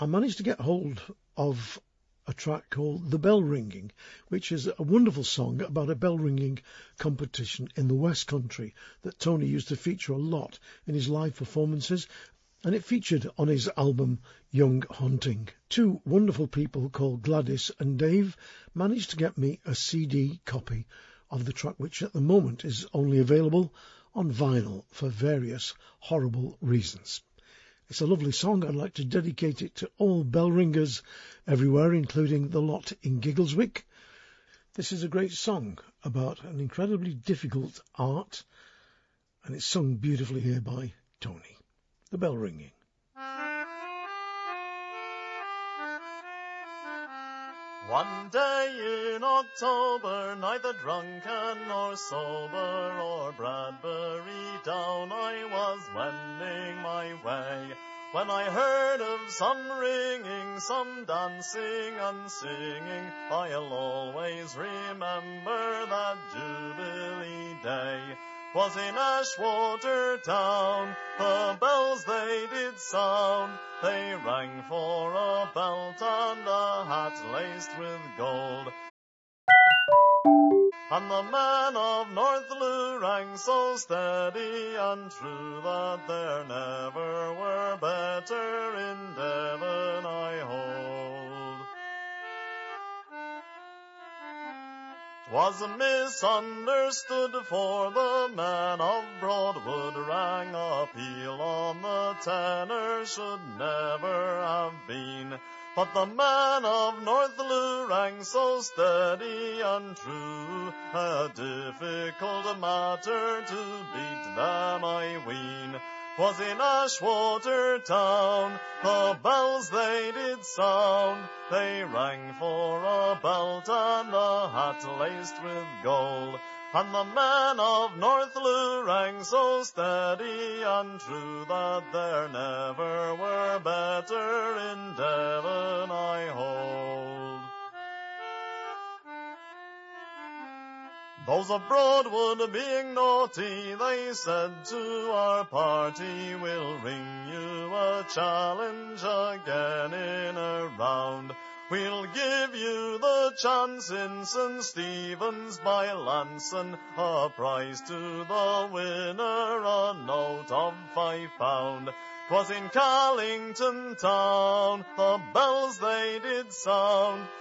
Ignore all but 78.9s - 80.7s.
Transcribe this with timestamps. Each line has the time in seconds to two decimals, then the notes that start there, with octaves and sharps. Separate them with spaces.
79.48 F#5 F#6 B6 G7
79.67 F#6 F7
79.88 D5 B5
80.25 D4 E5 G5
80.51 G4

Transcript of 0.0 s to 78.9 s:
I managed to get hold of a track called The Bell Ringing, which is a wonderful song about a bell ringing competition in the West Country that Tony used to feature a lot in his live performances and it featured on his album Young Hunting. Two wonderful people called Gladys and Dave managed to get me a CD copy of the track, which at the moment is only available on vinyl for various horrible reasons. It's a lovely song. I'd like to dedicate it to all bell ringers everywhere, including the lot in Giggleswick. This is a great song about an incredibly difficult art, and it's sung beautifully here by Tony the bell ringing. One day in October, neither drunken nor sober, or Broadbury down, I was wending my way. When I heard of some ringing, some dancing and singing, I'll always remember that Jubilee Day. 'Twas in Ashwater town, the bells they did sound. They rang for a belt and a hat laced with gold.